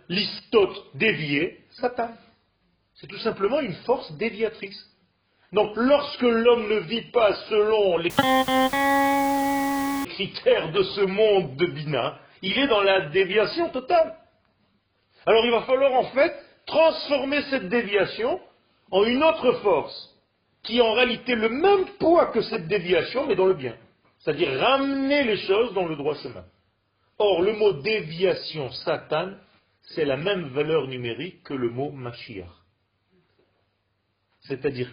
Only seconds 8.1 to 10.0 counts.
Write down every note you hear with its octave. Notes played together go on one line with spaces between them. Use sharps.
C#4
C4
C4
C#4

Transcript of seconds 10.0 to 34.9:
critères de ce monde de Bina, il est dans la déviation totale. Alors il va falloir en fait transformer cette déviation en une autre force, qui en réalité le même poids que cette déviation, mais dans le bien. C'est-à-dire ramener les choses dans le droit chemin. Or, le mot déviation, Satan, c'est la même valeur numérique que le mot Mashiach. C'est-à-dire